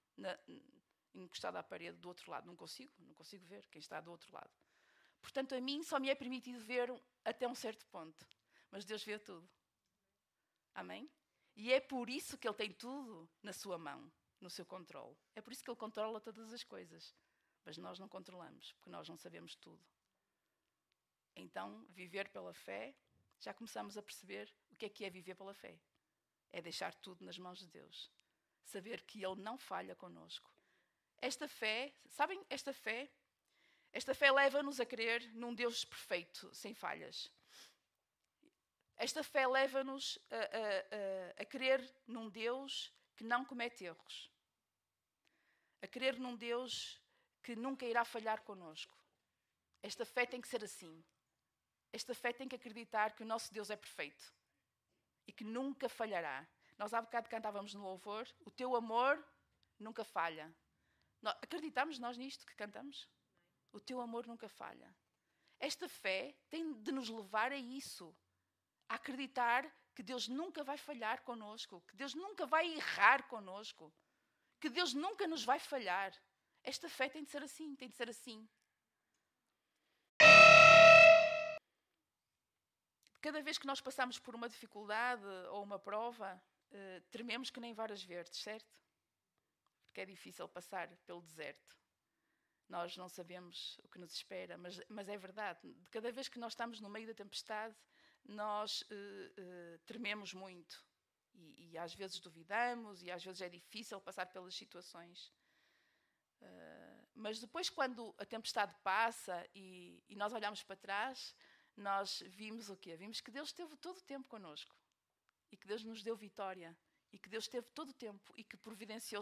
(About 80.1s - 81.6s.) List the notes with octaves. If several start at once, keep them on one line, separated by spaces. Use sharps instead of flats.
D#5 E5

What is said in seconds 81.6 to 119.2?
Cada vez que nós passamos por uma dificuldade ou uma prova, uh, trememos que nem varas verdes, certo? Porque é difícil passar pelo deserto. Nós não sabemos o que nos espera, mas, mas é verdade. De cada vez que nós estamos no meio da tempestade, nós uh, uh, trememos muito. E, e, às vezes duvidamos, e às vezes é difícil passar pelas situações. Uh, mas depois, quando a tempestade passa e, e, nós olhamos para trás, nós vimos o quê? Vimos que Deus esteve todo o tempo connosco. E que Deus nos deu vitória. E que Deus esteve todo o tempo e que providenciou